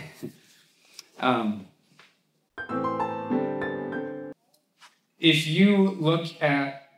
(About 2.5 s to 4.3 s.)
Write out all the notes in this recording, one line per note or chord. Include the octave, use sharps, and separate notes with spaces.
G6
A2 E3 C4 E6
C6
A5
D3 G3 C4
A6
D3 C4 G6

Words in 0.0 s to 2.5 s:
um,